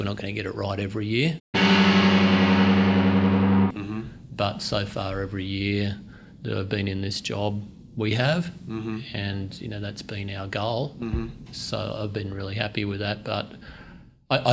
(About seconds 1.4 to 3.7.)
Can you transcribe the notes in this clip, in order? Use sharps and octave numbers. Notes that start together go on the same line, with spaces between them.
G2 F#3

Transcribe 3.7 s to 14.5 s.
Mm-hmm. but so far every year that I've been in this job, we have, Mm-hmm. and you know that's been our goal. Mm-hmm. So I've been really happy with that, but. I,